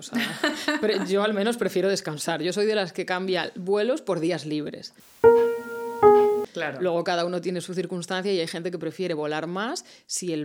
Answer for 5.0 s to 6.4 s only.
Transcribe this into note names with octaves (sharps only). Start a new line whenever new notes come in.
A#4
G#4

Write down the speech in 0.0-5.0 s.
O sea, pero yo al menos prefiero descansar. Yo soy de las que cambia vuelos por días libres.